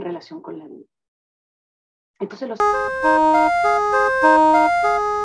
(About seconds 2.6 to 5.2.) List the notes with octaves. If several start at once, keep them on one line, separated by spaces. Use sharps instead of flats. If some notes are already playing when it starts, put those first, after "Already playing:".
Already playing: G#4
C5
D#4
F5
G#4
C5
D#4
F5
G#4